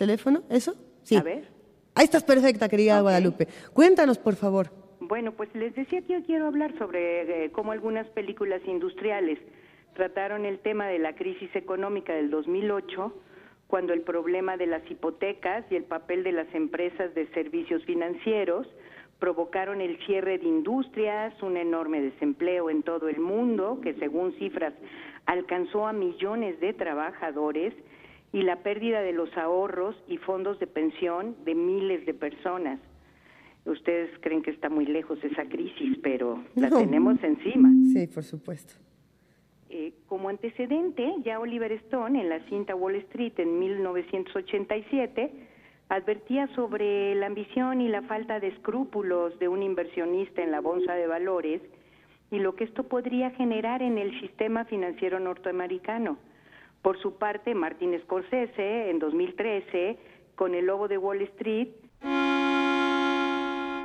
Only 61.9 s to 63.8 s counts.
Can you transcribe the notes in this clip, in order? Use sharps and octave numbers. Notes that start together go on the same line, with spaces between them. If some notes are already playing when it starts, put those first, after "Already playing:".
C#4 F4